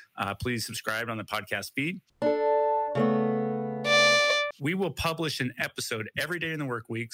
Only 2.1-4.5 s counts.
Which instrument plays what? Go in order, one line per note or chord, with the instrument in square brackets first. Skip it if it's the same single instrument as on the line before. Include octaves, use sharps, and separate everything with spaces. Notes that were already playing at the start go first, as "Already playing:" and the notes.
[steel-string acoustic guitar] D4 A4
C#3 A3 B3
[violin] D5